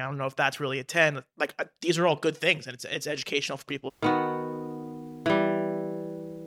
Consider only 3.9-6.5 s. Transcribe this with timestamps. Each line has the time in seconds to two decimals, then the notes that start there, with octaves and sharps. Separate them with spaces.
4.02 D#3 B3 F#4
5.26 E3 G3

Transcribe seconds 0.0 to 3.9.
I don't know if that's really a ten. Like uh, these are all good things, and it's it's educational for people.